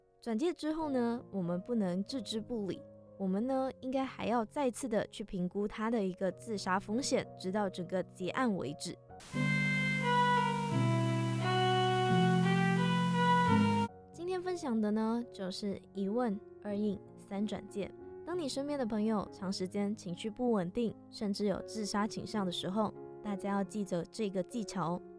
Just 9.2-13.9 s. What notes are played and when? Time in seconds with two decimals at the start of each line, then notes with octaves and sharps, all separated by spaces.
9.33 D3 G3 B3 C5
10.02 B4
10.37 A#4
10.71 B2 G3 C4 E4
11.41 F#4
12.09 C3 F3 A3
12.44 G4
12.79 B4
13.13 B4
13.47 G#2 D#3 G#3 C4 A#4